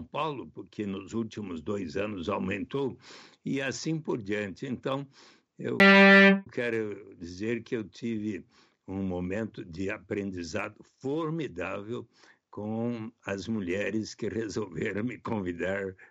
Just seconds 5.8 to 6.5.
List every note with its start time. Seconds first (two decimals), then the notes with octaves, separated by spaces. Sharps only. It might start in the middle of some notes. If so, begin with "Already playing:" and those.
Already playing: G3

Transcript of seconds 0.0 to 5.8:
Paulo, porque nos últimos dois anos aumentou, e assim por diante. Então, eu